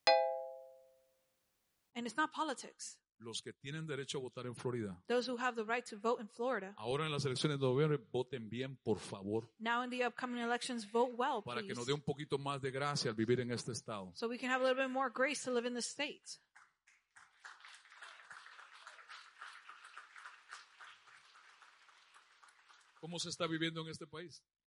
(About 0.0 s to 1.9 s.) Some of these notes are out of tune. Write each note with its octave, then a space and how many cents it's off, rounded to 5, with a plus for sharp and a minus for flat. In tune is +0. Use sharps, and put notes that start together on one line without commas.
C5 +0 E5 +0 G#5 -20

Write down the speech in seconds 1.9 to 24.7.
and it's not politics, los que tienen derecho a votar en Florida, those who have the right to vote in Florida, ahora en las elecciones de noviembre, voten bien, por favor, now in the upcoming elections, vote well, para que please, nos dé un poquito más de gracia al vivir en este estado. so we can have a little bit more grace to live in the state. ¿Cómo se está viviendo en este país?